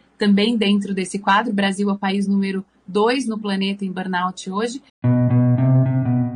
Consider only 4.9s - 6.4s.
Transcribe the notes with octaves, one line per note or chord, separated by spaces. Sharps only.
B2
B2
C3
C3
B2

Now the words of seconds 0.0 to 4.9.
também dentro desse quadro. O Brasil é o país número dois no planeta em burnout hoje.